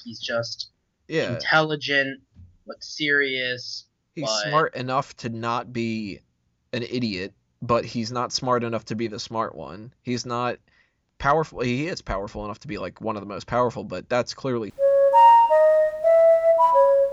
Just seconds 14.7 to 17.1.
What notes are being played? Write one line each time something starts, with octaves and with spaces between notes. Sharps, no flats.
C#5
A#5
D#5
E5
B5
C#5